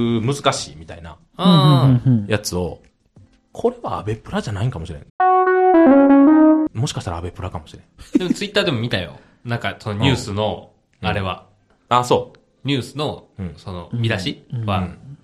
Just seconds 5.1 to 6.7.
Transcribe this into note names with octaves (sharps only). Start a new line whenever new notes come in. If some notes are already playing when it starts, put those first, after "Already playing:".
F#4
F#4
E4
C4
C#4
C#4
D#4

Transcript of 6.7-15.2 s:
もしかしたらアベプラかもしれん。あ。でもツイッターでも見たよ。なんか、そのニュースの、あれは、あ、そニュースのうん、その、見出しは、